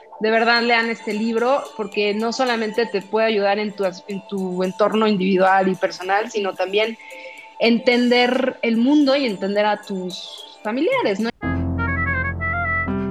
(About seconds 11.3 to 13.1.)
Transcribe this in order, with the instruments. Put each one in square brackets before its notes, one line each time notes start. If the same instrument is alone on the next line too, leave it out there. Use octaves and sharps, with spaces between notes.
[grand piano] F1 F2 E3 [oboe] G#4
[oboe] A#4
C#5
E5
C#5
C5
C#5
E5
F5
E5
[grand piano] C3 G3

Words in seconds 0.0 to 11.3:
de verdad lean este libro porque no solamente te puede ayudar en tu, en tu entorno individual y personal, sino también entender el mundo y entender a tus familiares, ¿no?